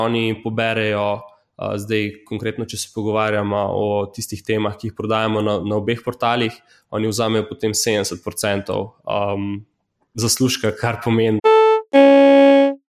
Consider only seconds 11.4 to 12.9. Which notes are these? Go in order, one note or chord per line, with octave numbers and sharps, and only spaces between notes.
A4
C#4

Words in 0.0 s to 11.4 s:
oni poberejo. Zdaj, konkretno, če se pogovarjamo o tistih temah, ki jih prodajamo na, na obeh portalih, oni vzamejo potem 70% um, zaslužka, kar pomeni,